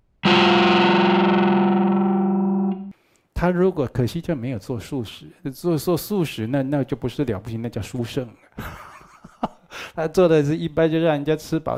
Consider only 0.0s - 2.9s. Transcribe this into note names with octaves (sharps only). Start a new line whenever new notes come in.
G3 F4 F#4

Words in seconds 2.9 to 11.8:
他如果可惜就没有做素食，做做素食那那就不是了不起，那叫殊胜。他做的是一般，就让人家吃饱。